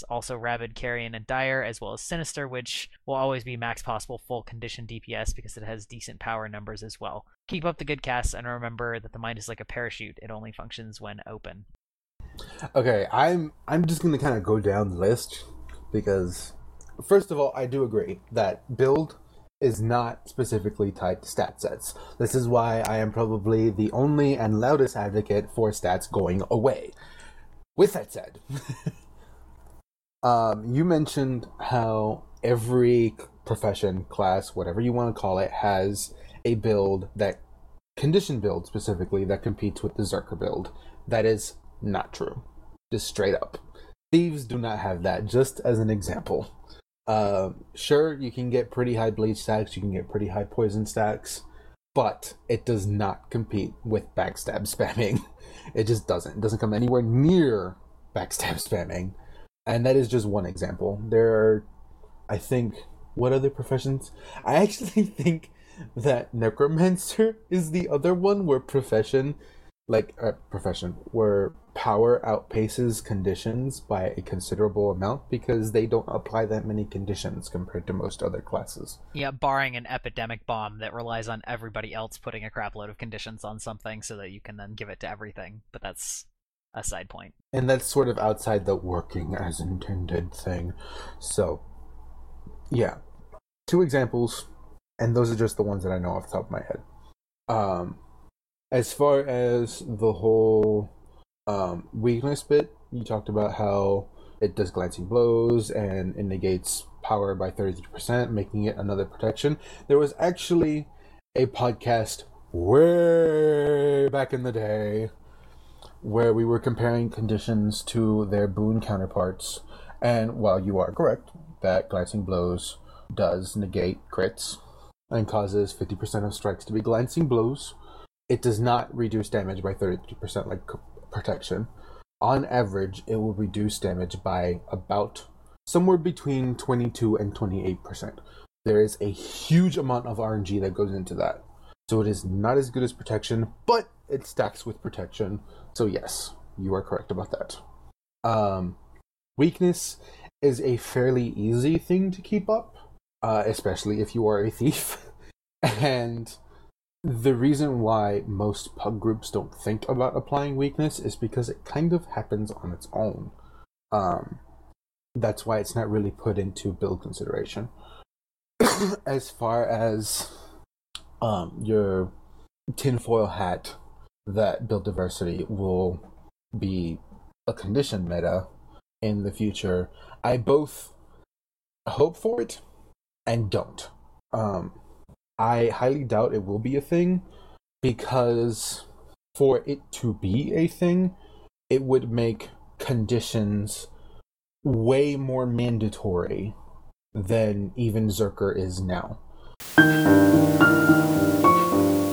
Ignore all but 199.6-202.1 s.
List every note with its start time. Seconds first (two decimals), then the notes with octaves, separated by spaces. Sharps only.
199.78 D#3 G6
200.05 G2
200.33 D#3
200.60 D#3 F6
200.89 D#3
201.16 G2
201.44 F3 C#6
201.72 G2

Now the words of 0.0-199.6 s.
Also, rabid, carrion, and dire, as well as sinister, which will always be max possible full condition DPS because it has decent power numbers as well. Keep up the good cast and remember that the mind is like a parachute; it only functions when open. Okay, I'm I'm just gonna kind of go down the list because first of all, I do agree that build is not specifically tied to stat sets. This is why I am probably the only and loudest advocate for stats going away. With that said, um, you mentioned how every profession, class, whatever you want to call it, has a build that condition build specifically that competes with the Zerker build. That is not true. Just straight up. Thieves do not have that, just as an example. Uh, sure, you can get pretty high bleed stacks, you can get pretty high poison stacks, but it does not compete with backstab spamming. It just doesn't. It doesn't come anywhere near backstab spamming. And that is just one example. There are, I think, what other professions? I actually think that necromancer is the other one where profession like uh, profession where power outpaces conditions by a considerable amount because they don't apply that many conditions compared to most other classes. Yeah, barring an epidemic bomb that relies on everybody else putting a crapload of conditions on something so that you can then give it to everything. But that's a side point. And that's sort of outside the working as intended thing. So, yeah. Two examples, and those are just the ones that I know off the top of my head. Um, as far as the whole um, weakness bit, you talked about how it does glancing blows and it negates power by 33%, making it another protection. There was actually a podcast way back in the day where we were comparing conditions to their boon counterparts. And while you are correct that glancing blows does negate crits and causes 50% of strikes to be glancing blows, it does not reduce damage by 33% like protection. On average, it will reduce damage by about somewhere between 22 and 28%. There is a huge amount of RNG that goes into that. So it is not as good as protection, but it stacks with protection. So yes, you are correct about that. Um, weakness is a fairly easy thing to keep up, uh, especially if you are a thief. and the reason why most pug groups don't think about applying weakness is because it kind of happens on its own. Um, that's why it's not really put into build consideration. as far as um, your tinfoil hat that build diversity will be a condition meta in the future, I both hope for it and don't. Um, I highly doubt it will be a thing because for it to be a thing, it would make conditions way more mandatory than even Zerker is now.